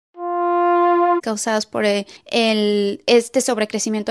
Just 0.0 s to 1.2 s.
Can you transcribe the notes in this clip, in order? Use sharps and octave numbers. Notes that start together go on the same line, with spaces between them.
F4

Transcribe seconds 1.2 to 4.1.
causadas por eh, el, este sobrecrecimiento